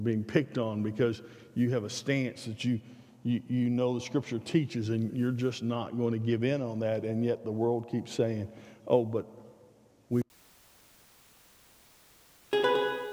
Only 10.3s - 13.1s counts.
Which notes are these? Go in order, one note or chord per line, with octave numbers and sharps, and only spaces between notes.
G#4
B4
G#4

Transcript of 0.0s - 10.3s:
being picked on because you have a stance that you, you, you know the scripture teaches and you're just not going to give in on that. And yet the world keeps saying, oh, but we've